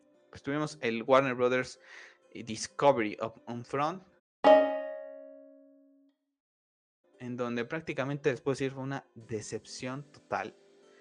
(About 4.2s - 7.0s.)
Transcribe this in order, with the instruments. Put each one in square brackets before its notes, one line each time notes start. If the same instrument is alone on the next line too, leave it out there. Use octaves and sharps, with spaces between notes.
[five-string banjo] C#4 D#5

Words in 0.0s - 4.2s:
pues tuvimos el Warner Brothers Discovery of On Front,